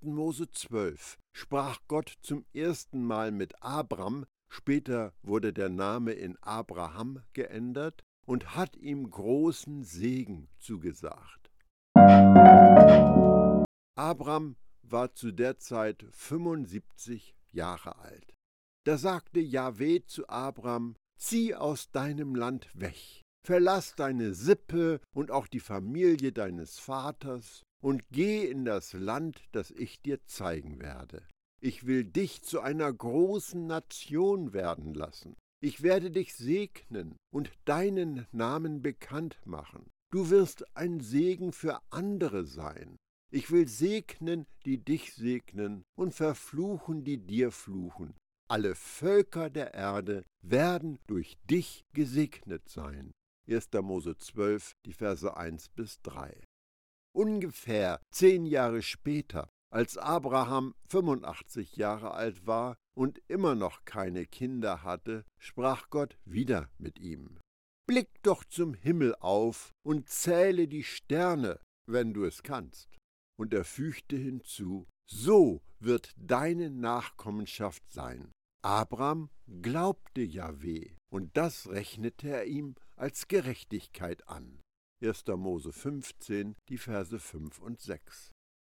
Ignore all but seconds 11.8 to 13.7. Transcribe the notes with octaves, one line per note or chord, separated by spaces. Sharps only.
G2 F5
F#3 F5
F#5
F5
D2 D#5
F#3